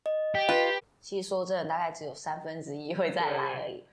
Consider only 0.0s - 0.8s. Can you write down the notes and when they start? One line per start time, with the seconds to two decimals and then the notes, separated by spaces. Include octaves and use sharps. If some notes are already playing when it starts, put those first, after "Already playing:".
0.06 D#5
0.35 G4
0.49 F4 B4